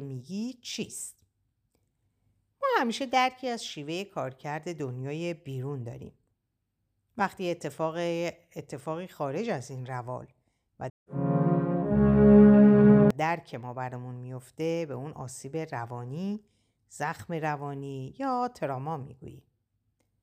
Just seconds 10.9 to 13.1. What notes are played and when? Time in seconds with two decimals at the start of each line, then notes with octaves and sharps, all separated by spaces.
11.11 D#2 C#3 F3
11.89 C#2 C#3 G#3
12.67 D#2 C#3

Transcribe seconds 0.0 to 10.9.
میگی چیست؟ همیشه درکی از شیوه کارکرد دنیای بیرون داریم. وقتی اتفاق اتفاقی خارج از این روال و